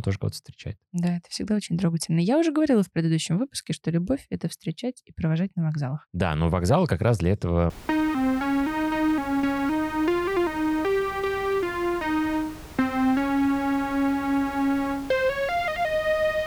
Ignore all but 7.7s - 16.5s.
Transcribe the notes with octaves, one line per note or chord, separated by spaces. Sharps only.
D#4
C4
C#4
D#4
D#4
C#4
C#4
D#4
F4
G4
F4
D#4
G4
G4
F4
D#4
C4
C#4
C5
C#5
F5
D#5
F5
D#5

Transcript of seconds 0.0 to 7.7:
тоже кого-то встречает. Да, это всегда очень трогательно. Я уже говорила в предыдущем выпуске, что любовь— это встречать и провожать на вокзалах. Да, но вокзалы как раз для этого,